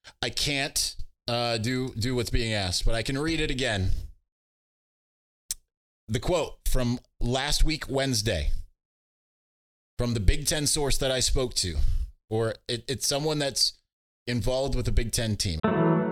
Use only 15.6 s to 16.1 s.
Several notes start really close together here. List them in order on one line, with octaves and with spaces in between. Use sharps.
A3 F#3 E3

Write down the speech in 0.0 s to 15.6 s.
I can't uh, do do what's being asked, but I can read it again. The quote from last week Wednesday from the Big Ten source that I spoke to, or it, it's someone that's involved with the Big Ten team.